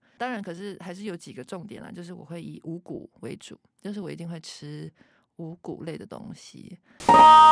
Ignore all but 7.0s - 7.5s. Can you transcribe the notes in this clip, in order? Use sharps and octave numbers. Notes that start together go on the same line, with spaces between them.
A#5
D#5
A#5